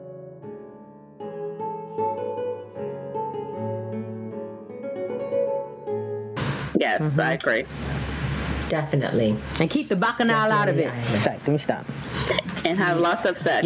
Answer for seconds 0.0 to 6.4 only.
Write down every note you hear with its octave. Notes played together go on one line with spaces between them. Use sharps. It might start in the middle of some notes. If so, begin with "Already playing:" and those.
Already playing: E2 C#3 F#3
D2 D3 G#3
F#2 E3 G#3 G#4
A4
G#2 F#3 A4
B4
B4
F#2 C#3 G#3
A4
G#4
A2 F#3
A3
F#2 D3 G#3
B3
C#4
F#4
D2 C#3 F#3 B4
C#5
B4
A4
A2 G#3 G#4